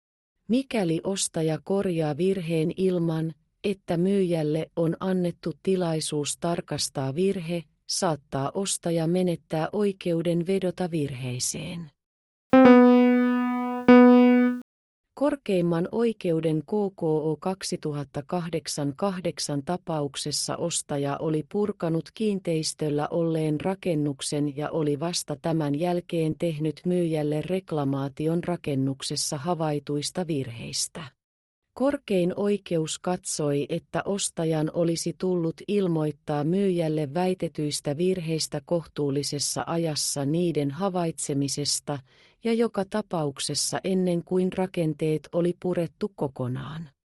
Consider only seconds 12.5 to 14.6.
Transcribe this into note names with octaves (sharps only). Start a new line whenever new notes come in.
C4
B3
B3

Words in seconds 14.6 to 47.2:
Korkeimman oikeuden KKO 2008 tapauksessa ostaja oli purkanut kiinteistöllä olleen rakennuksen ja oli vasta tämän jälkeen tehnyt myyjälle reklamaation rakennuksessa havaituista virheistä. Korkein oikeus katsoi, että ostajan olisi tullut ilmoittaa myyjälle väitetyistä virheistä kohtuullisessa ajassa niiden havaitsemisesta ja joka tapauksessa ennen kuin rakenteet oli purettu kokonaan.